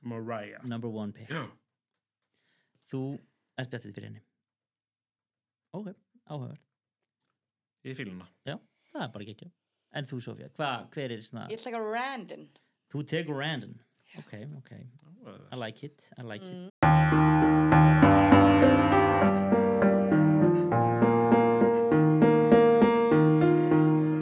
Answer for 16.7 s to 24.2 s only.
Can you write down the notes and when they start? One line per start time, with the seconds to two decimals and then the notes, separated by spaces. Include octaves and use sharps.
16.83 D#2
17.12 D#3
17.42 D#3
17.72 D#2
18.02 G2
18.32 G2
18.62 C4
18.92 G4
19.22 G3
19.52 A#3
19.82 G3
20.12 D#3
20.42 F3
20.72 A#2
21.02 A#3
21.32 A#3
21.61 A#3
21.91 D#3
22.22 A#3
22.52 A#3
22.82 A#3
23.11 D#3
23.41 F4
23.71 D#3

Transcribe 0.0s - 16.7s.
Mariah. Number one pick. Já. Þú ert bjartið fyrir henni. Ok, áhugaverð Ég fíl hana Já, það er bara ekki En þú, Sofía, hva, hver er svona Ég ætla ekki að random. Þú tekur random Ok, ok. I like it, I like Mm.